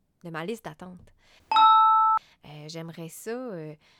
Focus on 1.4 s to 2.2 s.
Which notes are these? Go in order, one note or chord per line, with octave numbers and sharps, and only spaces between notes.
A5 E6